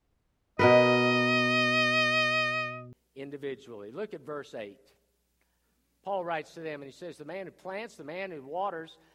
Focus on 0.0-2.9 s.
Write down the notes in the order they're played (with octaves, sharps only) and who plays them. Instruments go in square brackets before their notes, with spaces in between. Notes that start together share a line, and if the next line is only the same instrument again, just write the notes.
[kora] B2 A#4 B4 [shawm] D#5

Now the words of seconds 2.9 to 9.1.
individually. Look at verse 8. Paul writes to them and he says, The man who plants, the man who waters,